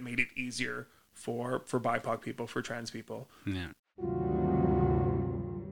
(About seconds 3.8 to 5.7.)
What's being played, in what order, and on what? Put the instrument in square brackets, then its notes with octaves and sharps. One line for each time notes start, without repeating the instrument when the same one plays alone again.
[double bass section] D2 C3 D#3 [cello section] G2 F#3 G3 [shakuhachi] F4 [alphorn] F#4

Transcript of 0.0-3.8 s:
made it easier for for BIPOC people, for trans people, yeah.